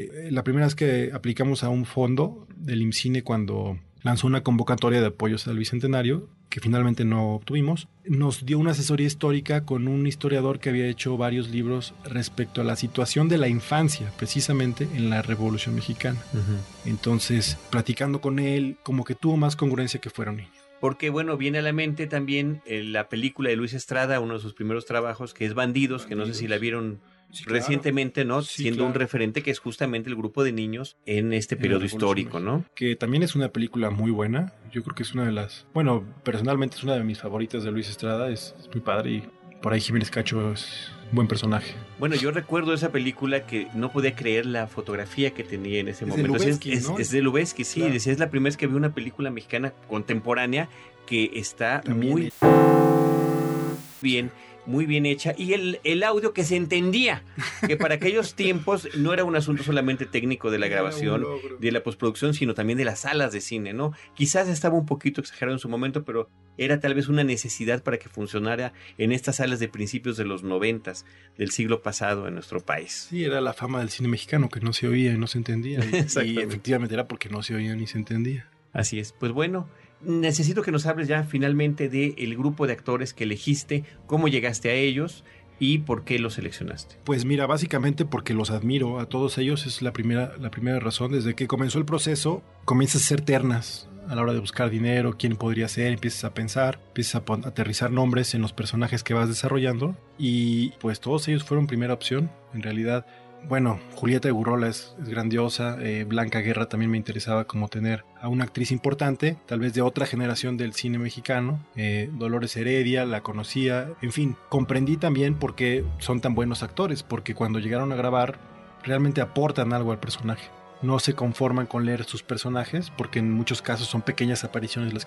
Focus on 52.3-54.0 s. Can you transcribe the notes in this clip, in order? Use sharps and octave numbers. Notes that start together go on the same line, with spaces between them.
D3 E3 C4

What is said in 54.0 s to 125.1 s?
bien, muy bien hecha. Y el, el audio que se entendía, que para aquellos tiempos no era un asunto solamente técnico de la grabación, de la postproducción, sino también de las salas de cine, ¿no? Quizás estaba un poquito exagerado en su momento, pero era tal vez una necesidad para que funcionara en estas salas de principios de los noventas del siglo pasado en nuestro país. Sí, era la fama del cine mexicano que no se oía y no se entendía. Y, efectivamente era porque no se oía ni se entendía. Así es. Pues bueno, necesito que nos hables ya finalmente del grupo de actores que elegiste, cómo llegaste a ellos y por qué los seleccionaste. Pues mira, básicamente porque los admiro a todos ellos es la primera, la primera razón. Desde que comenzó el proceso, comienzas a ser ternas a la hora de buscar dinero, quién podría ser, empiezas a pensar, empiezas a aterrizar nombres en los personajes que vas desarrollando y pues todos ellos fueron primera opción. En realidad, bueno, Julieta de Gurrola es, es grandiosa, eh, Blanca Guerra también me interesaba como tener a una actriz importante, tal vez de otra generación del cine mexicano, eh, Dolores Heredia, la conocía, en fin, comprendí también por qué son tan buenos actores, porque cuando llegaron a grabar realmente aportan algo al personaje. No se conforman con leer sus personajes, porque en muchos casos son pequeñas apariciones las